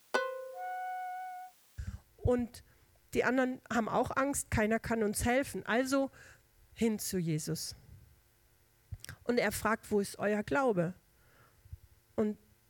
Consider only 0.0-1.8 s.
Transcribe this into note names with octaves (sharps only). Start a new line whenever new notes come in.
B4 C5
F#5